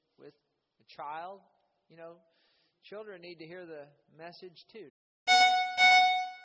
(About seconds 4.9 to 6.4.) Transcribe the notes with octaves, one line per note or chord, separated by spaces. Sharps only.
F#5
F#5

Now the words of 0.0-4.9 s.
with a child. You know, children need to hear the message too,